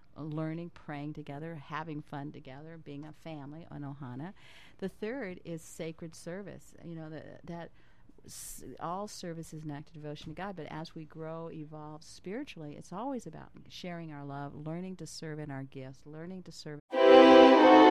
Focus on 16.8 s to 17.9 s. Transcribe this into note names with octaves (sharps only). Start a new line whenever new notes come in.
C4 E4 G4 B4
D#4 F#4 A4 C5